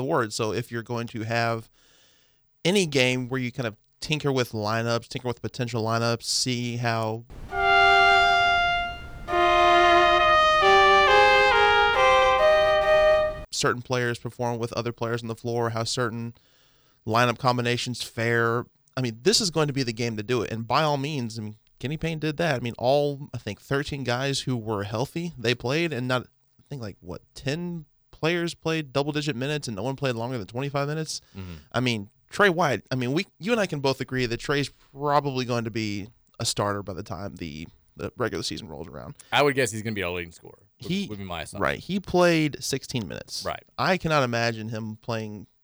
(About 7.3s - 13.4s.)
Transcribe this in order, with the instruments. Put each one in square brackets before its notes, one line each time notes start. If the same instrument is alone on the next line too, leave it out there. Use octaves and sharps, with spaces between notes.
[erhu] G4 [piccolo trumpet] F5
[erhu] F4 [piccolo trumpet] D#5
[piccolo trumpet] D#5
[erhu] G4 [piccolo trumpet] D5
[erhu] G#4 [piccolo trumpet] C5
[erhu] G#4 [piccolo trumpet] A#4
[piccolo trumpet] G4 [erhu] C5
[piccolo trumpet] G4 [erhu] D#5
[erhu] D#5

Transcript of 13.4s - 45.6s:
certain players perform with other players on the floor, how certain lineup combinations fare. I mean, this is going to be the game to do it. And by all means, I mean, Kenny Payne did that. I mean, all, I think, 13 guys who were healthy, they played, and not, I think, like, what, 10 players played double digit minutes and no one played longer than 25 minutes. Mm-hmm. I mean, Tre White, I mean, we, you and I can both agree that Tre's probably going to be a starter by the time the, the regular season rolls around. I would guess he's going to be a leading scorer. Would, He would be my assumption. Right. He played 16 minutes. Right. I cannot imagine him playing